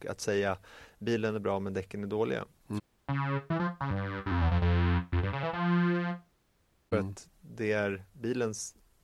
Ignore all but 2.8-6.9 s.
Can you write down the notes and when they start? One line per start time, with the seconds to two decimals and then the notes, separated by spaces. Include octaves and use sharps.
3.09 C#3
3.50 E3
3.60 F3
3.81 C#3
3.90 G2
4.26 G2
4.31 F2
4.41 E2
4.51 F2
4.62 F2
5.12 F2
5.23 G2
5.33 C#3
5.43 E3
5.53 F3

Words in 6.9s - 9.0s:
För att det är bilens